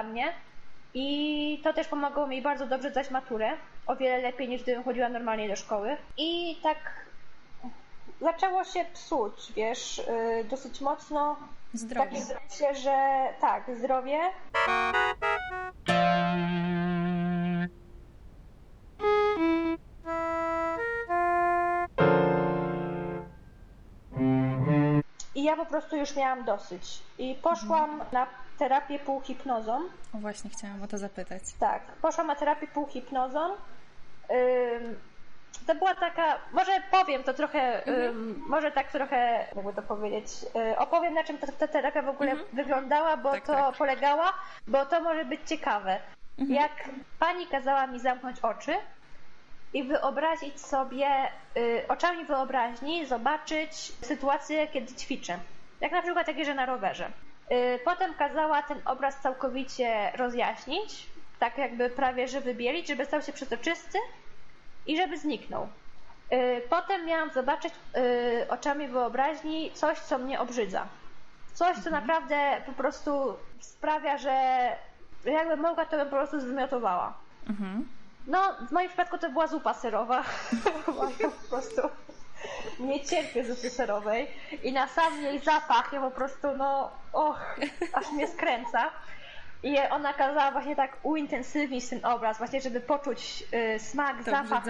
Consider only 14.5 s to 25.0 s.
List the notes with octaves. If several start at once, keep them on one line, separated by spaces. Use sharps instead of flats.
A#4 C#5 D5 E5 B5 C6
A#3 F#4 G5 C#6 D#6
F#4 G#4 B4 A#5 B5
G#4 A#4 E5
F#5
F#4
F3 F4 D5 E5
G#4
E4
E4
A#4
F4
D3 F3 C#4 A4 A#4 C5
C3
D3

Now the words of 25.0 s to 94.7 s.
i ja po prostu już miałam dosyć i poszłam na terapię półhipnozą, O, właśnie chciałam o to zapytać. tak, poszłam na terapię półhipnozą. Ym, to była taka, może powiem to trochę, ym, może tak trochę, jakby to powiedzieć, y, opowiem na czym ta, ta terapia w ogóle wyglądała, bo Tak, to tak. polegała, bo to może być ciekawe. Jak pani kazała mi zamknąć oczy i wyobrazić sobie, y, oczami wyobraźni, zobaczyć sytuację, kiedy ćwiczę. Jak na przykład jak jeżdżę na rowerze. Y, Potem kazała ten obraz całkowicie rozjaśnić, tak jakby prawie że wybielić, żeby stał się przezroczysty i żeby zniknął. Y, Potem miałam zobaczyć y, oczami wyobraźni coś, co mnie obrzydza. Coś, co naprawdę po prostu sprawia, że jakbym mogła, to bym po prostu zwymiotowała. Mhm. No, w moim przypadku to była zupa serowa. Ja po prostu nie cierpię zupy serowej. I na sam jej zapach ja po prostu, no, och, aż mnie skręca. I ona kazała właśnie tak uintensywnić ten obraz, właśnie żeby poczuć y, smak, To zapach,